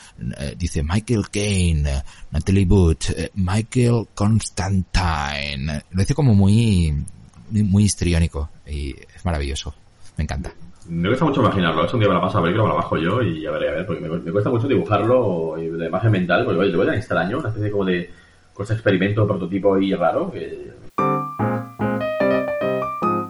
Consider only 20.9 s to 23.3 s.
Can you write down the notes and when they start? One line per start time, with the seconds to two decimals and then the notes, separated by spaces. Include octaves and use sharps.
20.98 D3 G3 C4 D6
21.39 A#2 G#3 C4
21.79 A#2 G#3 C4
22.01 D#5
22.20 C3 G3 C4 D5
22.30 D#5
22.34 D5
22.48 D5
22.61 C3 G3 C4 D#5
22.82 D6
23.02 G#2 F3 G#3 C4 D#6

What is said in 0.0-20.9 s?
Eh, dice Michael Caine, Natalie Wood, eh, Michael Constantine. Lo dice como muy, muy histriónico y es maravilloso. Me encanta. Me cuesta mucho imaginarlo. Es un día me la paso a ver que la bajo yo y a ver, a ver, porque me, me cuesta mucho dibujarlo y de imagen mental, porque lo veo tan extraño, una especie como de cosa experimento, prototipo y raro, que